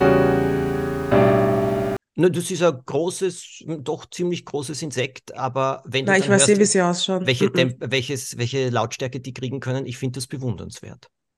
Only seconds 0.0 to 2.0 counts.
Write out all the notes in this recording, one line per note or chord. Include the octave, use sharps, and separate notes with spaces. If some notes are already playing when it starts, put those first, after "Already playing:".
Already playing: E2 C#3 G3 C#4 F#4
B1 A2 G3 D4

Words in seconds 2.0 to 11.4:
Na, das ist ein großes, doch ziemlich großes Insekt, aber wenn Na, du ich weiß nicht, wie sie ausschauen. Welche, mhm. welches, welche Lautstärke die kriegen können, ich finde das bewundernswert.